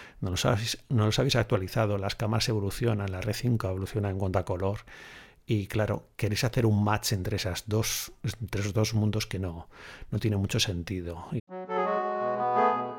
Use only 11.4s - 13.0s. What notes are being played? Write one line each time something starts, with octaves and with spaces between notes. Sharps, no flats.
F#3
F#3 A4
G#4
G#3 F#4
G#3
B2
B3
A3 G#4
B2